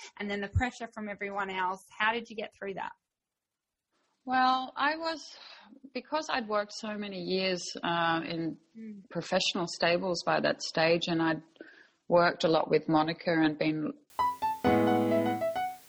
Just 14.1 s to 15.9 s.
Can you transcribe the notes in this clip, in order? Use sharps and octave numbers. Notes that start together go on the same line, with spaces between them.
B5
A5
A2 G#3 B3 F#5
F#5
E5
F#5
E5
F#5